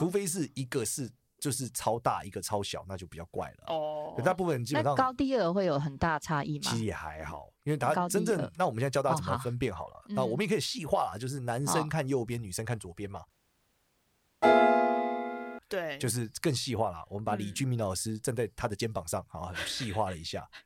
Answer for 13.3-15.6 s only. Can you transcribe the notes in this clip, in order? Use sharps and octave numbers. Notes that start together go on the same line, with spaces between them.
A#3 B3 F4 G#4 E5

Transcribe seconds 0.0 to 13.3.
除非是一个是。就是超大一个超小，那就比较怪了哦。大部分基本上高低耳会有很大差异吗？其实也还好，因为大家真正那我们现在教大家怎么分辨好了。那我们也可以细化，就是男生看右边，女生看左边嘛。